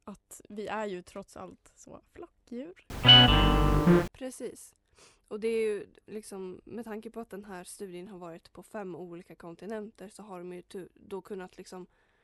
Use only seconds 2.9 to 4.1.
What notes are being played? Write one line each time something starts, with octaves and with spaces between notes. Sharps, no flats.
B2 B3 C#4 F#5
G1 D3 D#3
F3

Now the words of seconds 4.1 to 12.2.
Precis. Och det är ju liksom med tanke på att den här studien har varit på fem olika kontinenter så har de ju då kunnat liksom